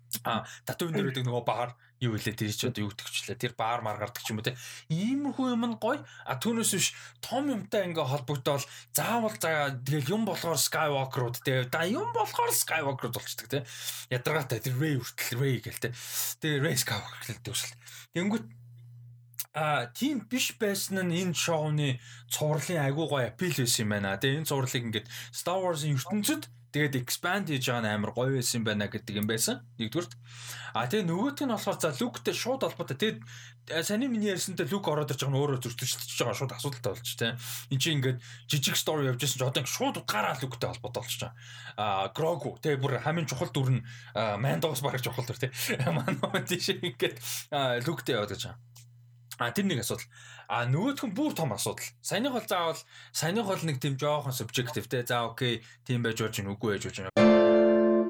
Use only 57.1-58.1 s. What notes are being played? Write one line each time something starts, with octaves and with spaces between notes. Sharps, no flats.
A3 F4 C5 D5